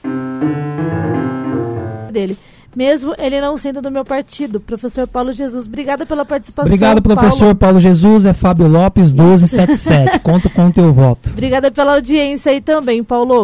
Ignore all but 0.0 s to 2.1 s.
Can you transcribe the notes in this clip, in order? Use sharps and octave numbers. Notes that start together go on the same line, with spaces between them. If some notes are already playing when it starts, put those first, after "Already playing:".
C3
D3
E3
A2
A#2
C3
C3
A#2
A2